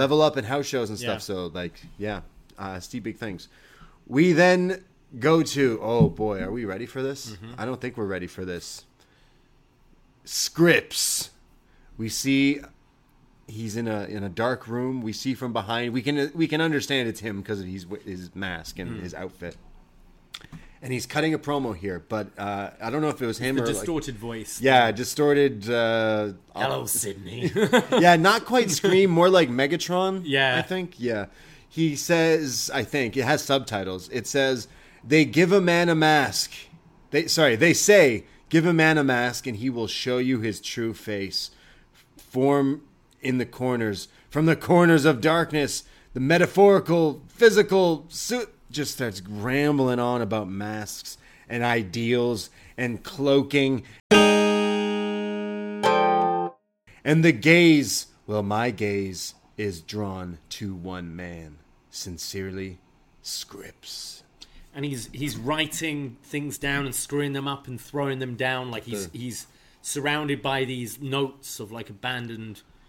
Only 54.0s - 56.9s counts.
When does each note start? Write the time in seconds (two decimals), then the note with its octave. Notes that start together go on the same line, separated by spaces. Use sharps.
54.11 G#3 D#4 G5
55.83 F3 A4 G5